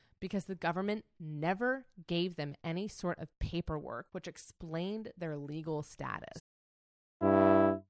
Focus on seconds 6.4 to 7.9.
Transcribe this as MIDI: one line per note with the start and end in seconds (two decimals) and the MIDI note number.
7.22 7.73 43
7.22 7.75 64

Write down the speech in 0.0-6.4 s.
because the government never gave them any sort of paperwork which explained their legal status.